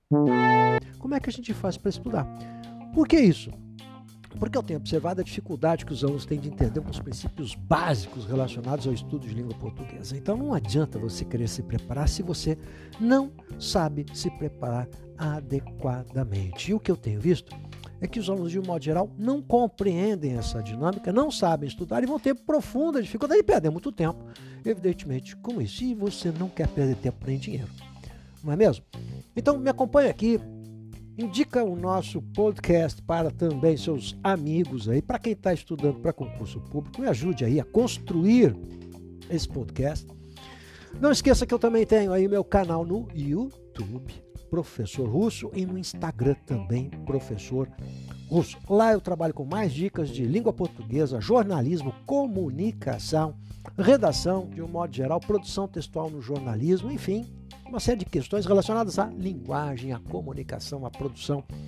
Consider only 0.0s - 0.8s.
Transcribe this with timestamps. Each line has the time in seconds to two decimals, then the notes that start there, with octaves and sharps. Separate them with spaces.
0.11 D3
0.27 B2 A4